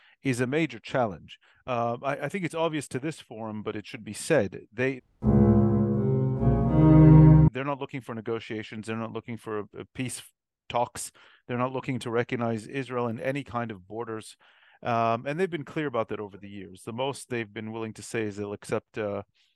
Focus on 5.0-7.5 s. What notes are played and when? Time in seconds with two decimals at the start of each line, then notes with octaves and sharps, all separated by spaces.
5.22 C#2 A2
5.93 C3
6.38 A#1 C#3
6.66 C2 D#3